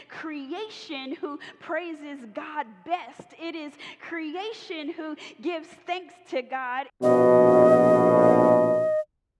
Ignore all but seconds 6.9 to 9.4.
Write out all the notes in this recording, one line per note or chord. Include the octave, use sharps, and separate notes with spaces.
A#1 B2 D#5